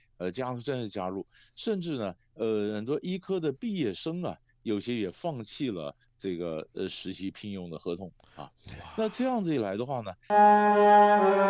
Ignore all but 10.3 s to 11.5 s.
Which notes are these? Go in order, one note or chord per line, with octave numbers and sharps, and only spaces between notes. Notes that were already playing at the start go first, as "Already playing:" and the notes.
Already playing: G#3
G#3
G3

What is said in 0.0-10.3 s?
呃，加入正式加入，甚至呢，呃，很多医科的毕业生啊，有些也放弃了这个呃实习聘用的合同啊。那这样子一来的话呢，